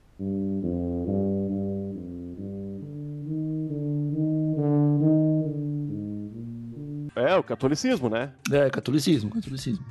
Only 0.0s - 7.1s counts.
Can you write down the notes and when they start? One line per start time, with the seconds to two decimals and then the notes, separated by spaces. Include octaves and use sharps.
0.19 G2
0.63 F2
1.07 G2
1.50 G2
1.95 F2
2.37 G2
2.81 D3
3.25 D#3
3.69 D3
4.13 D#3
4.57 D3
5.00 D#3
5.45 D3
5.89 G#2
6.31 A#2
6.76 D3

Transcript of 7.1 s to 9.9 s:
É, o catolicismo, né? É, catolicismo, catolicismo.